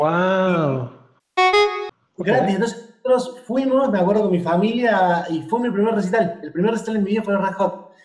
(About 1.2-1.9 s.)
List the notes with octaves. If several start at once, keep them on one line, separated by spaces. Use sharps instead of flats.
F#4
G#4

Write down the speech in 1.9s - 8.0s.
Gratis, entonces nosotros fuimos, me acuerdo con mi familia, y fue mi primer recital. El primer recital en mi vida fue Red Hot.